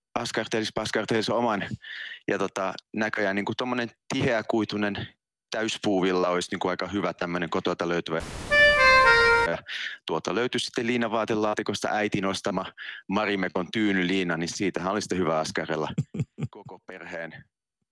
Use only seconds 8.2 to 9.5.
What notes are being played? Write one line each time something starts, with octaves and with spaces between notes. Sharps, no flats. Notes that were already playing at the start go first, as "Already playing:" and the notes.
D5
C5
A#4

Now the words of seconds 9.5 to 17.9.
Ja tuolta löytyy sitten liinavaatelaatikosta äiti nostama Marimekon tyynyliina, niin siitähän olisi sitten hyvä askarella koko perheen